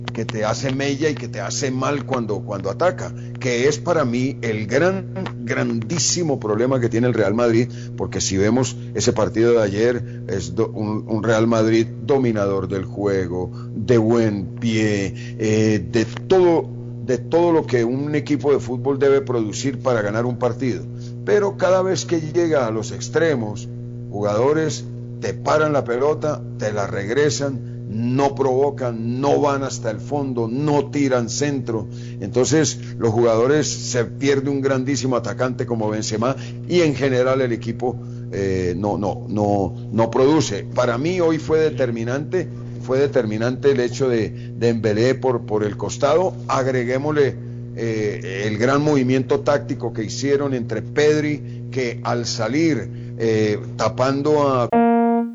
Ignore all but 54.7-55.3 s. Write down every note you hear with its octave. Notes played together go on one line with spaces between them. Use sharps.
A#3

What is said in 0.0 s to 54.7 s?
que te hace mella y que te hace mal cuando, cuando ataca, que es para mí el gran, grandísimo problema que tiene el Real Madrid, porque si vemos ese partido de ayer, es un, Real Madrid dominador del juego, de buen pie, eh, de todo de todo lo que un equipo de fútbol debe producir para ganar un partido. Pero cada vez que llega a los extremos, jugadores te paran la pelota, te la regresan, no provocan, no van hasta el fondo, no tiran centro. Entonces los jugadores se pierde un grandísimo atacante como Benzema y en general el equipo eh, no, no, no, no produce. Para mí hoy fue determinante, fue determinante el hecho de, de Embelé por, el costado. Agreguémosle eh, el gran movimiento táctico que hicieron entre Pedri, que al salir eh, tapando a